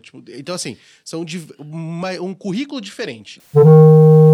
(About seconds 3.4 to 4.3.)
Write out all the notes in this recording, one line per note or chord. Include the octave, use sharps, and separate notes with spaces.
D3
D#3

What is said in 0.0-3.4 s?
Tipo, então, assim, são de, uma- um currículo diferente.